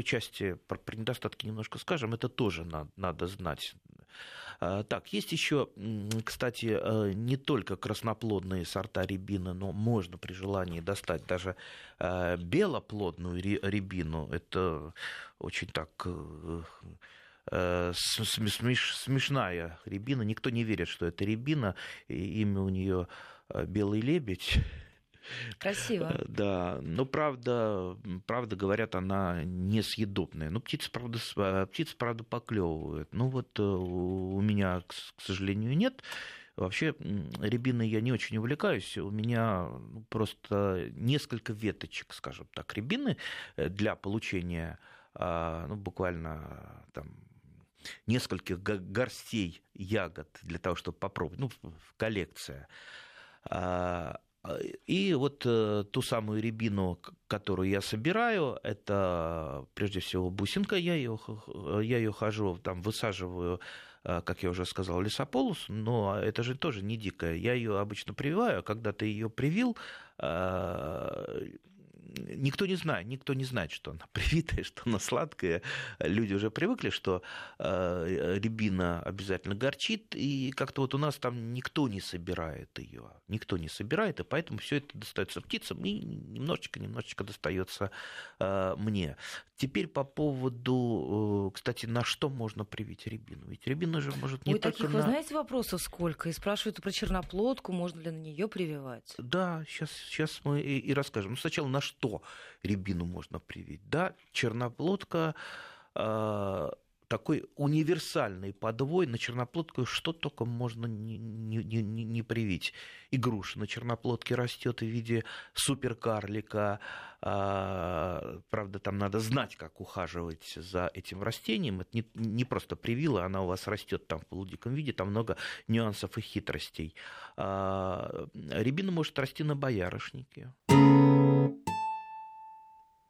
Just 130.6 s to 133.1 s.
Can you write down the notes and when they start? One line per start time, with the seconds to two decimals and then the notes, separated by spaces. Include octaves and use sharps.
130.69 C#3 A3 B3 G#4 A#5
131.67 A5